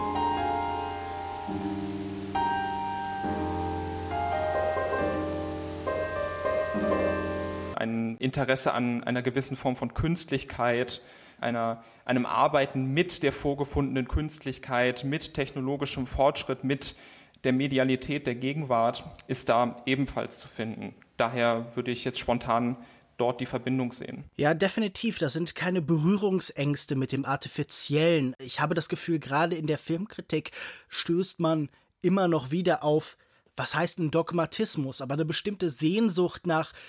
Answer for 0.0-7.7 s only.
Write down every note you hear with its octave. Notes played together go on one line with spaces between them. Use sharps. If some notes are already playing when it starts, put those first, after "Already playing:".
Already playing: F2 D3 G#3 G#5 A#5 C6
G5 A#5
F5 G#5
G2 D#3 G3
G5 A#5
F2 D#3 G3
F5 G#5
D#5 G5
C5 D#5
C5
C5
F2 D#3 G3 D5
C5 D#5
D5
C5 D#5
F2 D#3 G3 D#5
D5
C5
D5